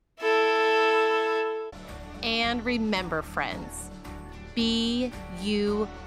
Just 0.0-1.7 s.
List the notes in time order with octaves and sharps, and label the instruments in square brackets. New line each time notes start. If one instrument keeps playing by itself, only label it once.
[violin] E4 A4